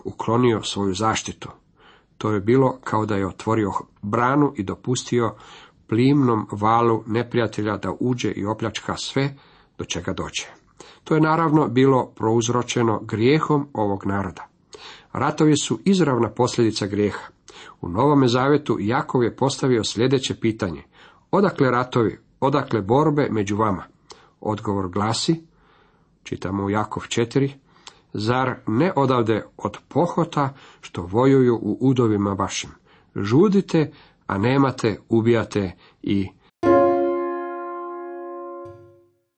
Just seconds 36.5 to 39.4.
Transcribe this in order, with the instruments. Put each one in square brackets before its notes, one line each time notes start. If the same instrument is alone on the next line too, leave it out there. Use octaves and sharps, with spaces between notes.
[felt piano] C#4 F4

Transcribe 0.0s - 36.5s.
uklonio svoju zaštitu, to je bilo kao da je otvorio branu i dopustio plimnom valu neprijatelja da uđe i opljačka sve do čega dođe. To je naravno bilo prouzročeno grijehom ovog naroda. Ratovi su izravna posljedica grijeha. U Novome Zavetu Jakov je postavio sljedeće pitanje. Odakle ratovi, odakle borbe među vama? Odgovor glasi, čitamo u Jakov 4, zar ne odavde od pohota što vojuju u udovima vašim? Žudite, a nemate, ubijate i